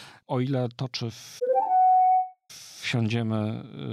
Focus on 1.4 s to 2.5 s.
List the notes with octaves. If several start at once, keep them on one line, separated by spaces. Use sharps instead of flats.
B4
C5
G5
A5
F#5